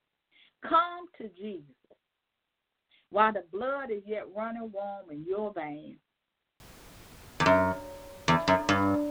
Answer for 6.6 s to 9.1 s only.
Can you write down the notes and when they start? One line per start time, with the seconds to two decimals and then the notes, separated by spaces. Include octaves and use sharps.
7.40 E2
7.46 F#2
8.28 E2
8.48 F#2
8.69 G2